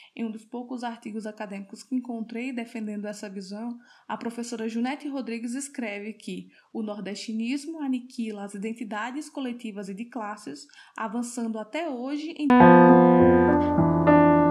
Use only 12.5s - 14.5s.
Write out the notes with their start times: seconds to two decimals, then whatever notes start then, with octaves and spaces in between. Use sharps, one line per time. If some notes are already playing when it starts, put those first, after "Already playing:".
Already playing: B3
12.60 F3
12.89 B3
13.20 F2
13.48 D4
13.78 E3
14.07 D4